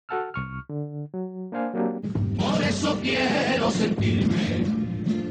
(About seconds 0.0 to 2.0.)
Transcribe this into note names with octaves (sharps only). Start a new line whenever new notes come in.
F#4 A4 F#5 A5 E6 F6
C2 C#6 F6
D3
F#3
A#3 D4 C5 F5 G#5
F#3 A#3 C4 D4 G4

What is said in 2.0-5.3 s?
eso quiero sentirme